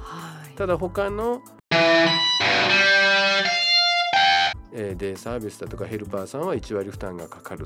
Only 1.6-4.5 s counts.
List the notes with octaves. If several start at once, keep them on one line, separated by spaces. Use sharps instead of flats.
E3
B5
G2 B2
G3
F5
F5 G5